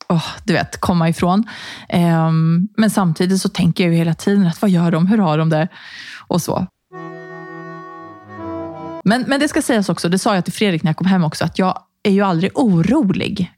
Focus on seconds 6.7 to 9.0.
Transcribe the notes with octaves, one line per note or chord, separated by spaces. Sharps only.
E3 F#4
E3
E3
E3
E3
E3
G#2
G#2
F#4
F#2 E4
D#3
F#2 E4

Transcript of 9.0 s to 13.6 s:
Men, men det ska sägas också, det sa jag till Fredrik när jag kom hem också, att jag är ju aldrig orolig.